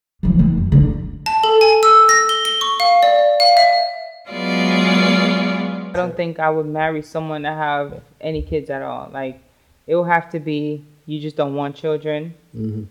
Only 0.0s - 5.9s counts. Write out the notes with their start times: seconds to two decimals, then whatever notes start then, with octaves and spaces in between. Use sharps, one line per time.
0.23 E3 F3
0.39 D#3
0.58 F#2
0.72 D3
1.26 A5
1.44 A4
1.61 G#5
1.83 E6
2.09 A#6
2.29 G7
2.45 G7
2.61 C#6
2.80 F5
3.03 D5
3.40 F5
3.57 E5
4.28 F#3 G#3 B3 F4 C#5 D5